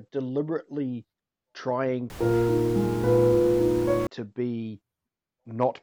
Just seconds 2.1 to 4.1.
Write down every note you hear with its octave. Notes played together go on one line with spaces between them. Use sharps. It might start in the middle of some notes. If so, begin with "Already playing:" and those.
A#2 A#4
D#4
G#3
A#2 B4
A#2
D#4
C#5